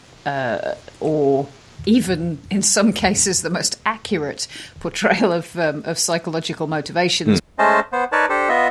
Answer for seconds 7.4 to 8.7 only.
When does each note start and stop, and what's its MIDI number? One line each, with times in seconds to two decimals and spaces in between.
7.59 7.80 56
7.59 7.80 57
7.59 7.80 61
7.59 7.80 72
7.59 7.80 75
7.59 7.80 81
7.93 8.04 59
7.93 8.04 72
8.12 8.26 63
8.12 8.26 70
8.12 8.26 71
8.12 8.26 73
8.12 8.26 74
8.12 8.26 81
8.29 8.49 62
8.29 8.49 67
8.29 8.49 69
8.29 8.49 72
8.49 8.68 59
8.49 8.68 65
8.49 8.68 75
8.49 8.68 76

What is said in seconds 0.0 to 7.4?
uh, or even in some cases the most accurate portrayal of um, of psychological motivations.